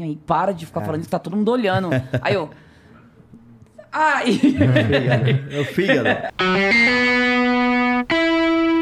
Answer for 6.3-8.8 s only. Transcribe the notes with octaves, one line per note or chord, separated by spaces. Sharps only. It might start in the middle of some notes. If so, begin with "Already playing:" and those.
F#3
G3
A#3
B3
E4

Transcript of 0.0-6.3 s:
aí, para de ficar falando isso, tá todo mundo olhando. Aí eu, ai, É o fígado.